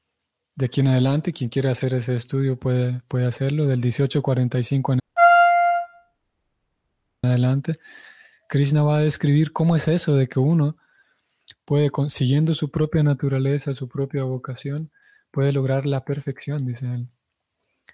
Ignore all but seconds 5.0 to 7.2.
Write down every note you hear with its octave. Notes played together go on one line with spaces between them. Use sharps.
F5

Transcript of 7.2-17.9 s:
adelante. Krishna va a describir cómo es eso de que uno puede, siguiendo su propia naturaleza, su propia vocación, puede lograr la perfección, dice él.